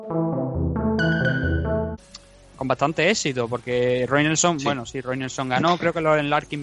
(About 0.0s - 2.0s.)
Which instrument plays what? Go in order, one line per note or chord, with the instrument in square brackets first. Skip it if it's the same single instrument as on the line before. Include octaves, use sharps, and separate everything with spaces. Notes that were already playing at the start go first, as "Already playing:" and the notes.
Already playing: [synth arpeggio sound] A3
E3
C3
E2
A3
E3 F#6
G6
C3 F#6
E2
A3